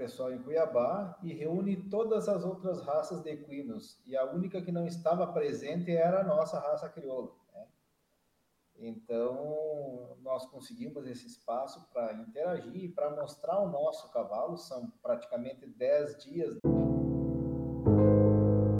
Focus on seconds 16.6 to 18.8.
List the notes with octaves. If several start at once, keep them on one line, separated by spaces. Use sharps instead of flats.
D2 C3 E3 A3 B4
G#1 G#2 G#3 A4
C5
B4
A4
B4